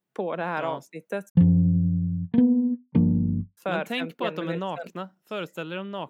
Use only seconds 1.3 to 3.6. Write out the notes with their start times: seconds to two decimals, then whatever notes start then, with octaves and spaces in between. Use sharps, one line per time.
1.37 F#2 F3
2.34 A#3 B3
2.95 G1 F3 A#3 D4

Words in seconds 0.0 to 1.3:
på det här Ja. avsnittet.